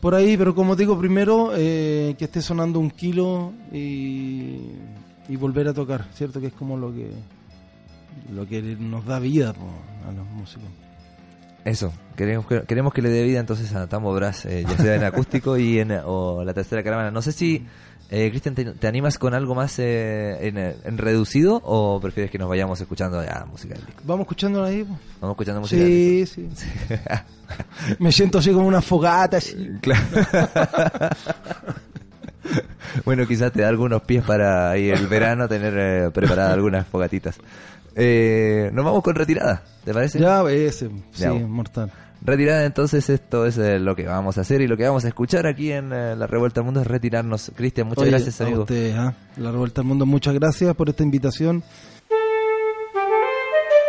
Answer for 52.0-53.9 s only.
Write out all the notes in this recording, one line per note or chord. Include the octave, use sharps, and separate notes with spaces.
A4
G4
A4
C5
D#5
D5